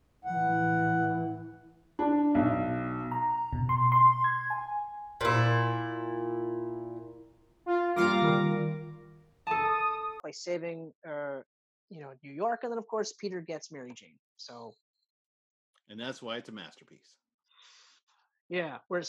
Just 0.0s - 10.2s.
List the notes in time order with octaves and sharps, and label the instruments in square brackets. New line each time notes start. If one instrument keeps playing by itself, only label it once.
[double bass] A2 E3 [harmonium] F#5
[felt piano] D4
B1
[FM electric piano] A#5
B2
C6
C6
G#6
G#5
[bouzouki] A#2 E4
[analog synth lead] F4
[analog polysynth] G3 F5 A#6 [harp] A#3 F4 C#7 [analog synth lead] D6
[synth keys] D#3 A#4
[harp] A4 A5 [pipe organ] D#6